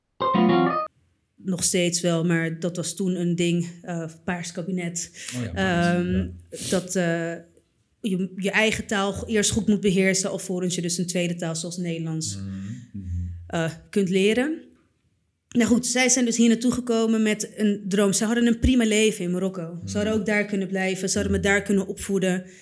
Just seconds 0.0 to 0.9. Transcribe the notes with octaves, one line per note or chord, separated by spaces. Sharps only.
C5
F#3 A3 B3 C#4 F4
E3 F#3 C4 C#4 F4 F#4
D5 D#5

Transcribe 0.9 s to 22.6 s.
nog steeds wel, maar dat was toen een ding, eh paars kabinet. Oh ja, Ehm, Dat je je eigen taal eerst goed moet beheersen, alvorens je dus een tweede taal zoals Nederlands eh, kunt leren. Nou goed, zij zijn dus hier naartoe gekomen met een droom. Ze hadden een prima leven in Marokko. Ze hadden ook daar kunnen blijven. Ze hadden me daar kunnen opvoeden.